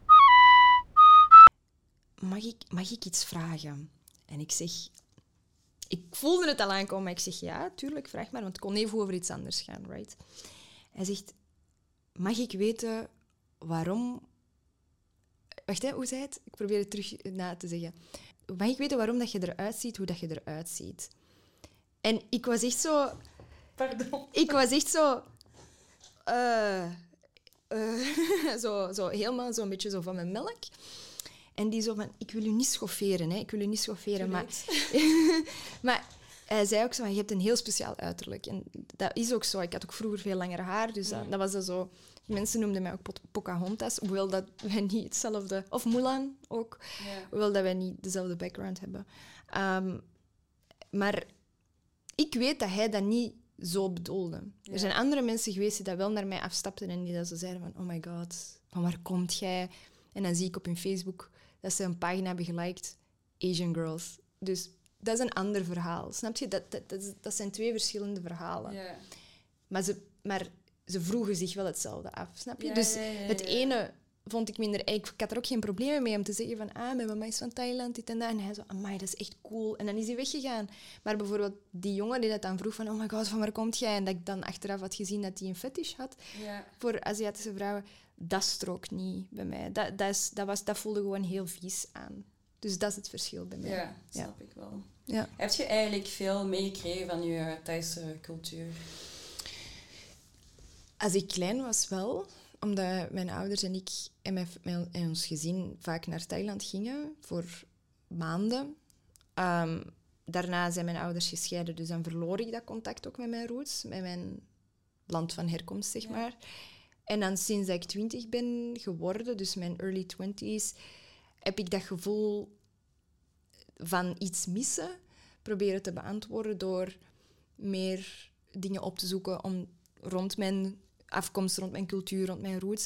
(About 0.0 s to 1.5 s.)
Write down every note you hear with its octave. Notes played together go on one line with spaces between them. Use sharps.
D#6
C#6
B5
D#6
E6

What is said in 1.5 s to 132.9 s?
mag ik, mag ik iets vragen? En ik zeg, ik voelde het al aankomen, maar ik zeg, ja, tuurlijk, vraag maar. Want het kon even over iets anders gaan, right? Hij zegt, mag ik weten waarom... Wacht, hè, hoe zei het? Ik probeer het terug na te zeggen. Mag ik weten waarom dat je eruit ziet, hoe dat je eruit ziet? En ik was echt zo... Pardon. Ik was echt zo... Uh, zo, zo helemaal zo'n beetje zo van mijn melk. En die zo van, ik wil u niet schofferen, hè. Ik wil u niet schofferen, maar... maar hij zei ook zo, je hebt een heel speciaal uiterlijk. En dat is ook zo. Ik had ook vroeger veel langer haar, dus dat, was dat zo... Mensen noemden mij ook Pocahontas, hoewel dat wij niet hetzelfde... Of Mulan ook, ja. hoewel dat wij niet dezelfde background hebben. Um, maar ik weet dat hij dat niet zo bedoelde. Er zijn andere mensen geweest die dat wel naar mij afstapten en die dat zo zeiden van, oh my god, van waar komt jij? En dan zie ik op hun Facebook dat ze een pagina hebben geliked, Asian Girls. Dus dat is een ander verhaal. Snap je? Dat, dat, dat, dat zijn twee verschillende verhalen. Maar, ze, maar ze vroegen zich wel hetzelfde af, snap je? dus het ene vond ik minder... Ik had er ook geen problemen mee om te zeggen van... Ah, mijn mama is van Thailand, dit en dat. En hij zo, amai, dat is echt cool. En dan is hij weggegaan. Maar bijvoorbeeld die jongen die dat dan vroeg van... Oh my god, van waar komt jij? En dat ik dan achteraf had gezien dat hij een fetish had voor Aziatische vrouwen. Dat strookt niet bij mij. Dat, dat, is, dat, was, dat voelde gewoon heel vies aan. Dus dat is het verschil bij mij. Ja, snap ik wel. Ja. Heb je eigenlijk veel meegekregen van je Thaise cultuur? Als ik klein was wel omdat mijn ouders en ik en, mijn, en ons gezin vaak naar Thailand gingen voor maanden. Um, daarna zijn mijn ouders gescheiden, dus dan verloor ik dat contact ook met mijn roots, met mijn land van herkomst, zeg maar. En dan sinds dat ik twintig ben geworden, dus mijn early twenties, heb ik dat gevoel van iets missen proberen te beantwoorden door meer dingen op te zoeken om rond mijn afkomst, rond mijn cultuur, rond mijn roots.